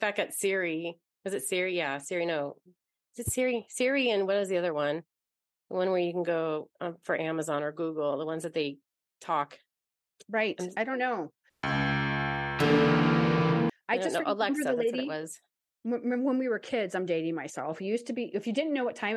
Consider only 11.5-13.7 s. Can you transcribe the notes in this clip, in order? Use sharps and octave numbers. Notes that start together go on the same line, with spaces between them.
C#2
D3 E3 A#3